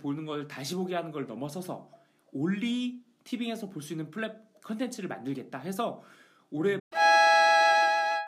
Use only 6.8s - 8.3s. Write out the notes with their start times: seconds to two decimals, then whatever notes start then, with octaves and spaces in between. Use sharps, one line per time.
6.97 E5 G#5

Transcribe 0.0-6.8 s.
보는 걸 다시 보게 하는 걸 넘어서서 only 티빙에서 볼수 있는 플랫 컨텐츠를 만들겠다 해서 올해